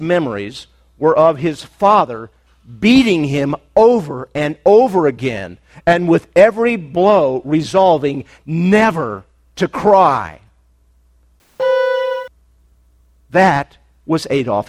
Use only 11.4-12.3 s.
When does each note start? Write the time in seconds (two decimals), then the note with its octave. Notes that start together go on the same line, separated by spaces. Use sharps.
11.60 B4 C5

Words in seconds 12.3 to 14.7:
That was Adolf